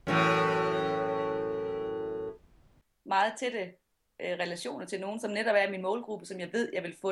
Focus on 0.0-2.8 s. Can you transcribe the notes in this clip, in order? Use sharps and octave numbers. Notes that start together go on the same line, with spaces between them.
F#2 A2 E3